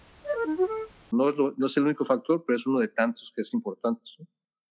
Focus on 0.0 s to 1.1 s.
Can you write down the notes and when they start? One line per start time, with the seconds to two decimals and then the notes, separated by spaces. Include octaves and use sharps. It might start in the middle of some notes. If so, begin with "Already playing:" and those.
0.25 D5
0.35 A#4
0.46 D#4
0.56 F#4
0.66 A4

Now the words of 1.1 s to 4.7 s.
No es, no es, el único factor, pero es uno de tantos que es importante.